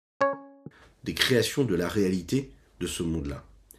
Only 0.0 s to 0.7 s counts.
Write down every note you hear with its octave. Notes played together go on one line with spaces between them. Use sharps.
C#4 C#5